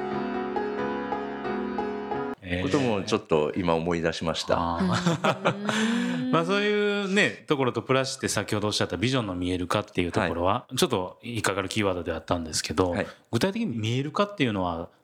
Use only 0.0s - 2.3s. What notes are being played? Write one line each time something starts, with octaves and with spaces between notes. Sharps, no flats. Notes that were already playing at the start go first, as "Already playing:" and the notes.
Already playing: C#2 C#3 B3 F#4 G#4
C#2 C#3 B3
F#4
G#4
C#2 C#3 B3 B4
G#4
C#2 C#3 B3 F#4
G#4
C#3 B3 G#4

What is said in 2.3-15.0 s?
えー、こともちょっと今思い出しました。まあそういうね、ところとプラスして先ほどおっしゃったビジョンの見える化っていうところは、ちょっと引っかかるキーワードであったんですけど、はい、具体的に見える化っていうのは、